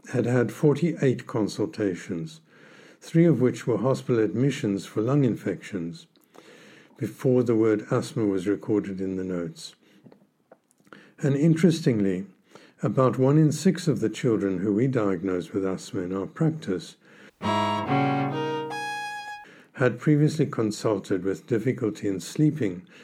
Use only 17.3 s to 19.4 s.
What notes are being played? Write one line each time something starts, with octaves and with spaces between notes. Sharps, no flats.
G#2 E4 A#5 C#6
A#2 C#3 G3 C#4 F#4
D#4 A#4
G#5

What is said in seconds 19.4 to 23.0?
had previously consulted with difficulty in sleeping